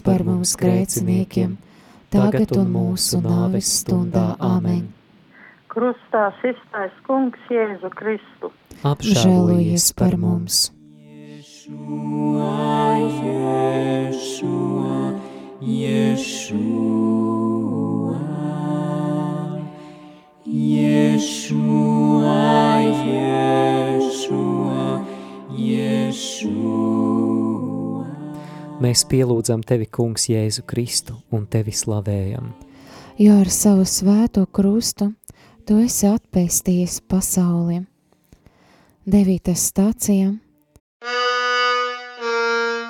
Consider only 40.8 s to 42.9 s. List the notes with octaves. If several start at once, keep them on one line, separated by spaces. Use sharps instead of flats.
B3
A#3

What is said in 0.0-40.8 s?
par mums grēciniekiem, tagad un mūsu nāves stundā amen. Krustā iztais Kungs Jēzu Kristu. Žēlojies par mums! Yeshua, Yeshua, Yeshua, Yeshua, Yeshua. mēs pielūdzam tevi, Kungs, Jēzu Kristu un tevi slavējam. jo ar savu svēto krustu tu esi atpestījis pasauli. Devītas stācija